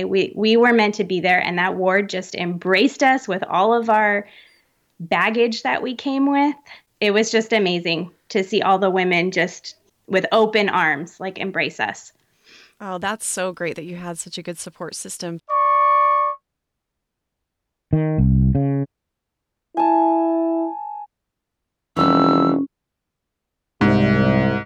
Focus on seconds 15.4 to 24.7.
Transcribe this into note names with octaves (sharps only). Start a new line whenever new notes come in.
D5 C#6
D#3
C2
C#3
E4 G#5 A5
F1 E3 G3 C#4 E6
C2 G#2